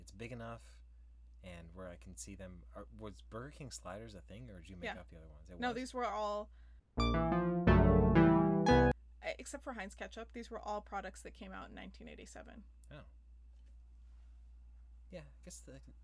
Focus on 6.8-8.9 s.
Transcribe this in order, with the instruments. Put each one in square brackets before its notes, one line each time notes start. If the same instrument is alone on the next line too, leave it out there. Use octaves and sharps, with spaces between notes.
[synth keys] A#1 D6
E3
F3
A#1 F#2 C#3 A3 A4
E3 G3
C2 B3 G#5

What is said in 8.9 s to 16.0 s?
except for Heinz Ketchup, these were all products that came out in 1987. Oh. Yeah, I guess the